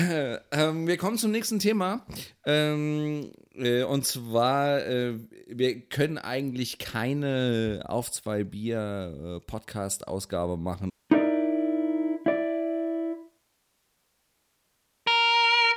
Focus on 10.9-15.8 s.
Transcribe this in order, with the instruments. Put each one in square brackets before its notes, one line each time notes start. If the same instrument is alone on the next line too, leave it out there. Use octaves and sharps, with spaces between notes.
[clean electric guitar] D#4 E4 A#4 D5
E4 D5
[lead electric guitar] A#4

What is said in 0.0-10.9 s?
ähm, wir kommen zum nächsten Thema. Ähm, äh, und zwar, äh, wir können eigentlich keine auf zwei Bier äh, Podcast-Ausgabe machen,